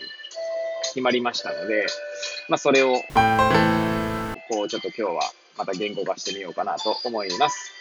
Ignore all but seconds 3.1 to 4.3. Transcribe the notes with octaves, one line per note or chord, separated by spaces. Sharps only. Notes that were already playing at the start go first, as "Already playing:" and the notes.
A2 G5
C5
E3 A3 A4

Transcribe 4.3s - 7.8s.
こうちょっと今日はまた言語化してみようかなと思います。